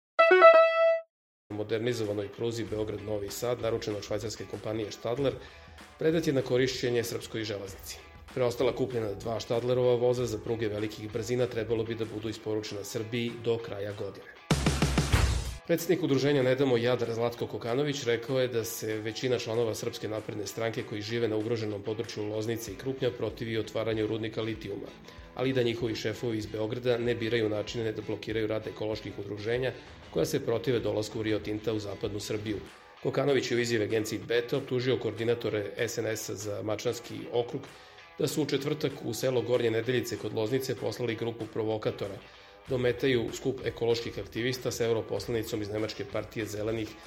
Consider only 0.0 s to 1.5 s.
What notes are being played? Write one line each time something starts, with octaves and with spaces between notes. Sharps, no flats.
E5
F#4
E5
E5